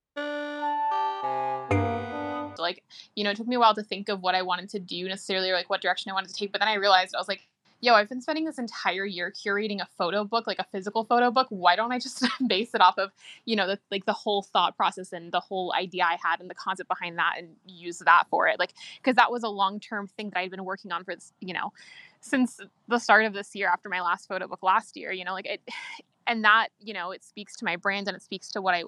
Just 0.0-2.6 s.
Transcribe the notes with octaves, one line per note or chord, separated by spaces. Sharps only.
D4
A5
G4
C3 G#5
G2 A#3 B3 C7 D7
D4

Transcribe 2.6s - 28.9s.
Like you know it took me a while to think of what i wanted to do necessarily or like what direction i wanted to take but then i realized i was like yo, I've been spending this entire year curating a photo book, like a physical photo book. Why don't I just base it off of, you know, the, like the whole thought process and the whole idea I had and the concept behind that and use that for it? Like, because that was a long term thing that I'd been working on for, this, you know, since the start of this year after my last photo book last year, you know, like it, and that, you know, it speaks to my brand and it speaks to what I